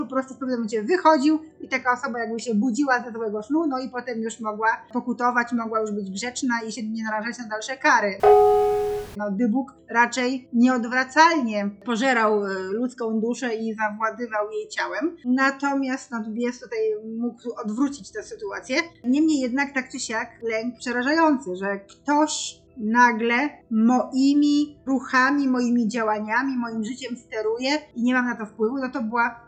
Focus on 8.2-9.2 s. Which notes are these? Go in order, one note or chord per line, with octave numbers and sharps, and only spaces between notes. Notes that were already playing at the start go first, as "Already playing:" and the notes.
G#4 F#5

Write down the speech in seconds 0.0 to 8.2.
po prostu w pewnym momencie wychodził i taka osoba jakby się budziła ze złego snu, no i potem już mogła pokutować, mogła już być grzeczna i się nie narażać na dalsze kary.